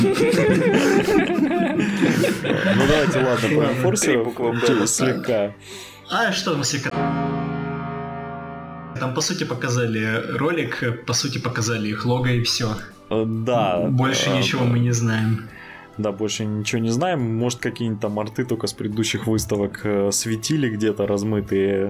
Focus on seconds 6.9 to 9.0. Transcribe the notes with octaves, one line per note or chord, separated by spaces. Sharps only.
E2 C#3 E3 G3 A#3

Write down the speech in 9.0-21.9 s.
Там по сути показали ролик, по сути показали их лого и все. Да. Больше а, ничего мы не знаем. Да, больше ничего не знаем. Может, какие-нибудь там арты только с предыдущих выставок э, светили где-то размытые.